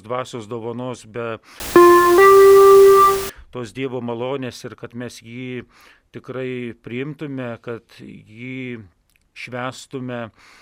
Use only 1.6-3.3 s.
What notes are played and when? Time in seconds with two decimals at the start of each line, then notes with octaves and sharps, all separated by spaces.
1.76 F4
2.18 G4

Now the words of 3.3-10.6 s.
tos Dievo malonės ir kad mes jį tikrai priimtume, kad jį švestume